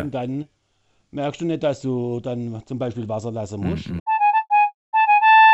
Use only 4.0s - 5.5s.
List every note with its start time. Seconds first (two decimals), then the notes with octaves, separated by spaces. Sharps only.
4.07 A5
4.19 G#5
4.32 A5
4.50 G#5
4.93 A5
5.07 G#5
5.21 A5